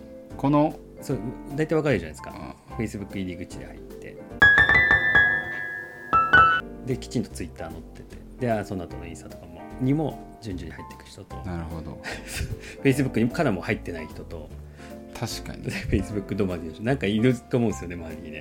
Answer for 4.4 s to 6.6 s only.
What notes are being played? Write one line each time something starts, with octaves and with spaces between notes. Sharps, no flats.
G#6
A6
A6
B6
A6
G#6
E6
F#6
E6